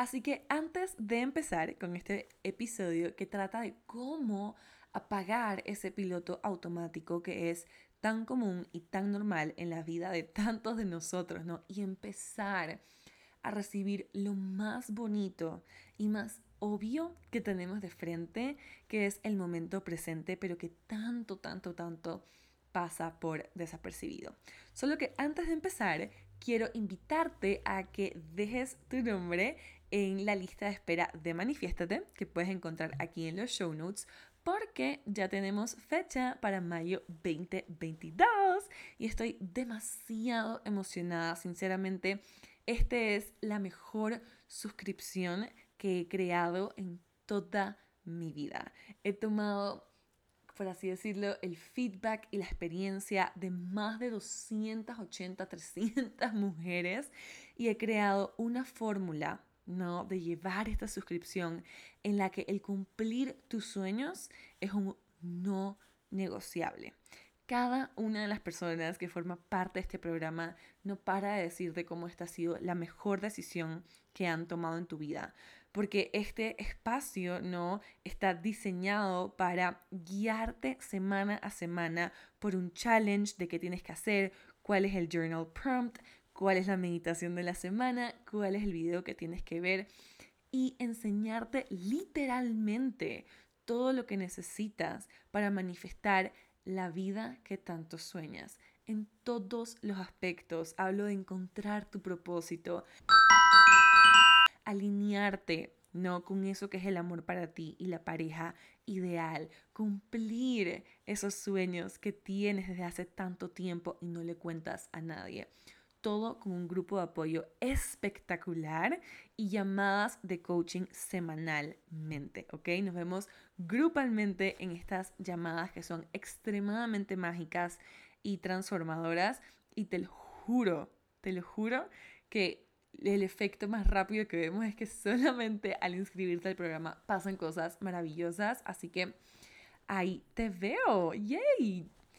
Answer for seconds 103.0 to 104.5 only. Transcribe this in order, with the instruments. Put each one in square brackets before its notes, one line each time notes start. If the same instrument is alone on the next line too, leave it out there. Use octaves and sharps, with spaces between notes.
[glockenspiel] E6 G6
B5 B6
E6 G6
D#7
B5 E7
E6 G6
F#7
B5 F7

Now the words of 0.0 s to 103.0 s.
Así que antes de empezar con este episodio que trata de cómo apagar ese piloto automático que es tan común y tan normal en la vida de tantos de nosotros, ¿no? Y empezar a recibir lo más bonito y más obvio que tenemos de frente, que es el momento presente, pero que tanto, tanto, tanto pasa por desapercibido. Solo que antes de empezar, quiero invitarte a que dejes tu nombre en la lista de espera de Manifiéstate, que puedes encontrar aquí en los show notes, porque ya tenemos fecha para mayo 2022 y estoy demasiado emocionada, sinceramente. Este es la mejor suscripción que he creado en toda mi vida. He tomado por así decirlo, el feedback y la experiencia de más de 280, 300 mujeres y he creado una fórmula, ¿no? De llevar esta suscripción en la que el cumplir tus sueños es un no negociable. Cada una de las personas que forma parte de este programa no para de decirte cómo esta ha sido la mejor decisión que han tomado en tu vida, porque este espacio no está diseñado para guiarte semana a semana por un challenge de qué tienes que hacer, cuál es el journal prompt, cuál es la meditación de la semana, cuál es el video que tienes que ver y enseñarte literalmente todo lo que necesitas para manifestar la vida que tanto sueñas. En todos los aspectos hablo de encontrar tu propósito,